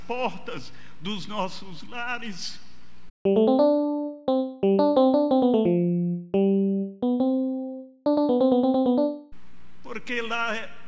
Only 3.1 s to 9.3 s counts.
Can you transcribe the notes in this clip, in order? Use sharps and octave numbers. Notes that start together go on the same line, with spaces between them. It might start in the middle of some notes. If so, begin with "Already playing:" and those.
G3
A3
C4
D4
C4
G3
D4
C4
D4
C4
B3
A3
F3
G3
B3
C4
D4
D4
B3
C4
B3
C4
C4
B3
D4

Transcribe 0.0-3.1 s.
portas dos nossos lares,